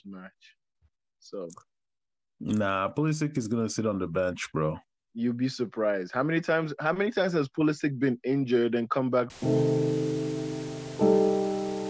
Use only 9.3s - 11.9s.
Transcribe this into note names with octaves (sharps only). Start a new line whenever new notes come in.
C3 D#3 A3
G3 D#4 A4